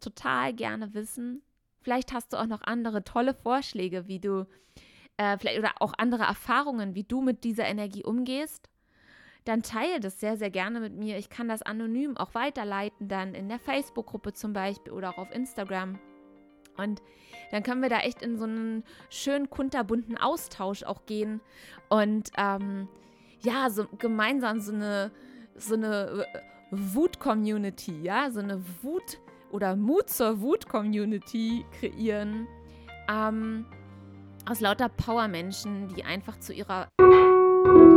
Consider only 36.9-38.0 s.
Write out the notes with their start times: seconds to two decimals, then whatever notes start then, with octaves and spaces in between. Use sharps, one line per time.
36.99 F#4
37.65 F#4
37.75 E4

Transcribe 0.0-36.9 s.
total gerne wissen. Vielleicht hast du auch noch andere tolle Vorschläge, wie du äh, vielleicht oder auch andere Erfahrungen, wie du mit dieser Energie umgehst dann teile das sehr, sehr gerne mit mir. Ich kann das anonym auch weiterleiten, dann in der Facebook-Gruppe zum Beispiel oder auch auf Instagram. Und dann können wir da echt in so einen schönen, kunterbunten Austausch auch gehen und ähm, ja, so gemeinsam so eine, so eine äh, Wut-Community, ja, so eine Wut- oder Mut zur Wut-Community kreieren. Ähm, aus lauter Power-Menschen, die einfach zu ihrer